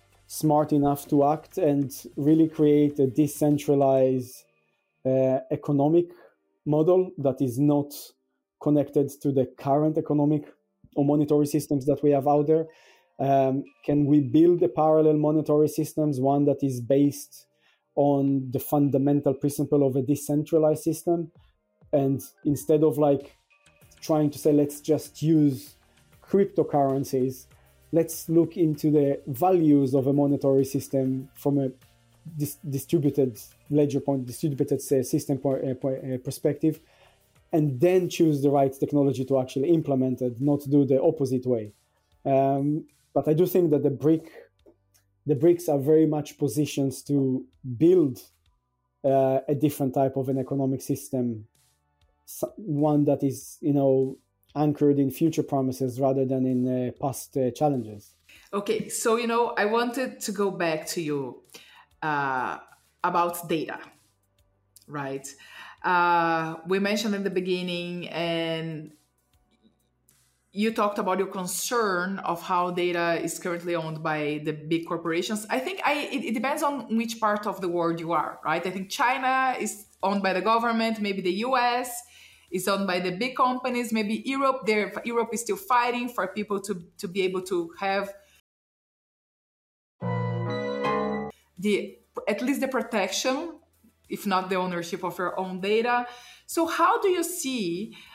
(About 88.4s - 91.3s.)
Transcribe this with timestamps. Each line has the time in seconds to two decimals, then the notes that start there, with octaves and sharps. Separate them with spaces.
90.02 A#2 F3 B4 B5
90.46 G#3 C#4 B4 B6
90.84 D2 G#5 C6